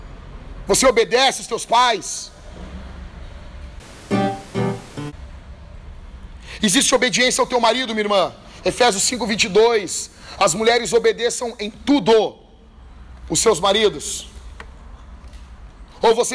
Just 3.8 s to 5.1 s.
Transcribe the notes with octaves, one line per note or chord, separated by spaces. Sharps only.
B2 G3 D4 G4
E2 B2 G3
D3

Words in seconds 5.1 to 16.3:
Existe obediência ao teu marido, minha irmã. Efésios 5, 22. As mulheres obedeçam em tudo os seus maridos. Ou você